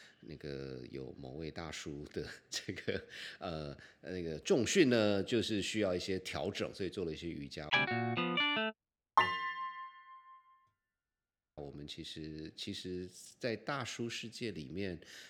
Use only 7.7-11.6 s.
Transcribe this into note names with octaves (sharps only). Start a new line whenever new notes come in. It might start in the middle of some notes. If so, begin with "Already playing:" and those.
D2 C3 G3 D5 G#5 B5
A#2 F#4
F3 B3
D4 D5
A3
C6 A6 B6 F7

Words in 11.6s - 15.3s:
我们其实其实，在大叔世界里面，